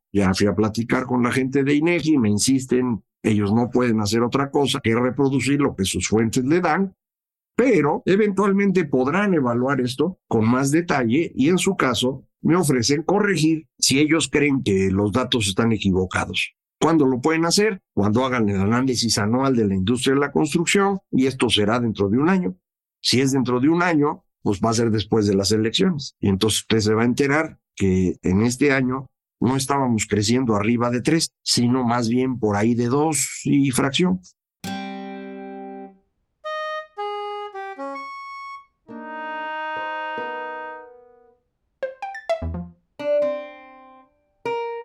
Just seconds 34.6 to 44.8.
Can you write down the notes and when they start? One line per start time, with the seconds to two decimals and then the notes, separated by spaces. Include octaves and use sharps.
34.64 G3 C4
36.45 D#5
36.98 G#4
37.54 G4
37.78 C#4
37.95 C#6
38.88 A#3 D4 D#4
39.76 C5
40.17 B3 A#4 B4
41.83 C5
42.02 G5
42.15 A6
42.29 E5
42.42 E2
42.54 F3
42.99 D4
43.22 C4
44.45 A#4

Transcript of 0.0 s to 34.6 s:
Ya fui a platicar con la gente de INEGI, me insisten, ellos no pueden hacer otra cosa que reproducir lo que sus fuentes le dan, pero eventualmente podrán evaluar esto con más detalle y en su caso me ofrecen corregir si ellos creen que los datos están equivocados. ¿Cuándo lo pueden hacer? Cuando hagan el análisis anual de la industria de la construcción y esto será dentro de un año. Si es dentro de un año, pues va a ser después de las elecciones. Y entonces usted se va a enterar que en este año no estábamos creciendo arriba de tres, sino más bien por ahí de dos y fracción.